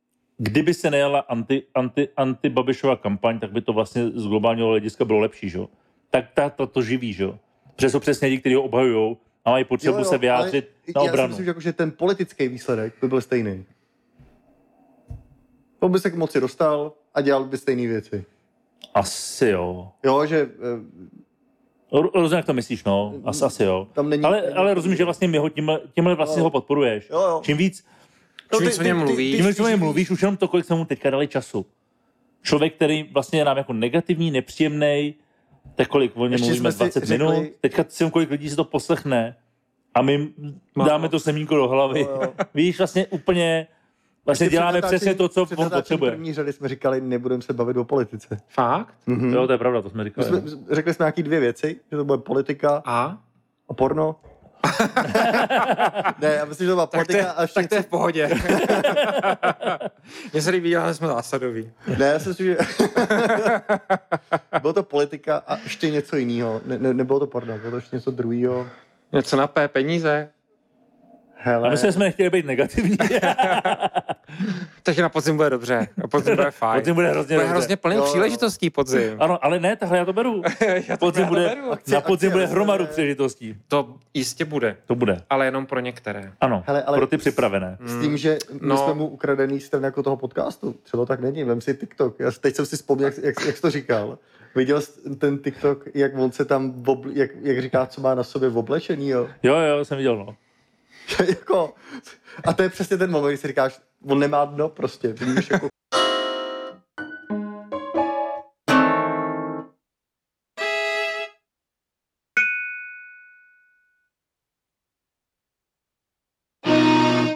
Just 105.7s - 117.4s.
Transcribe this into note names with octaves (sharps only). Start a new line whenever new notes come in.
A#3 C4 D#4 E4 F#4 G#4
F#6
G#3
C#5 C6
E4 C#5 D5 G#5
D#3 E3 A3 C4 C#5
G#4 E5
F#6 C#7 D#7
B2 F3 D#4